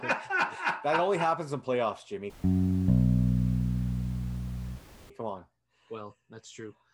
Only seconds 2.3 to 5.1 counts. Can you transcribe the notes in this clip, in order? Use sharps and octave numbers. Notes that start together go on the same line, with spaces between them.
F#2
B1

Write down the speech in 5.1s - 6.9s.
Come on. Well, that's true.